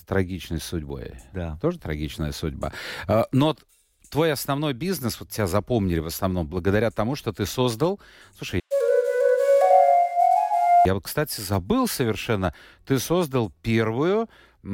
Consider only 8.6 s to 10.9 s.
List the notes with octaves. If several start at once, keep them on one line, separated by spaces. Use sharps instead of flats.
C#5
A#4
B4
B4
C#5
B4
C#5
F#5
F5
F#5
F#5
G#5
F5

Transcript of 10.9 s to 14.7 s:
я, кстати, забыл совершенно. Ты создал первую